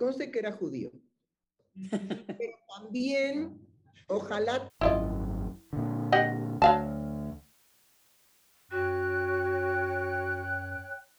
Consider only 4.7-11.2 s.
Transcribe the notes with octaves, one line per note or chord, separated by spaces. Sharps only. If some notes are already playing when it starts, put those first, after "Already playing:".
G#1 F#2 E4 F4 D#5
A#2 D3
G4 D#5 F#5
D2 F#3 F5 A5
F#2 F#4 C#5 G5 F#6